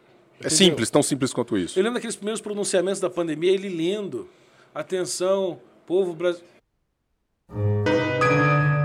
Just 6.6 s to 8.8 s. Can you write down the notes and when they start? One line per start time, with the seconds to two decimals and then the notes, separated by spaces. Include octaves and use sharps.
7.50 G#2
7.86 C3 D#4 B4
8.21 D3 D#6 G#6 D7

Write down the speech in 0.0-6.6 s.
É Entendeu? simples, tão simples quanto isso. Eu lembro daqueles primeiros pronunciamentos da pandemia, ele lendo. Atenção, povo brasileiro.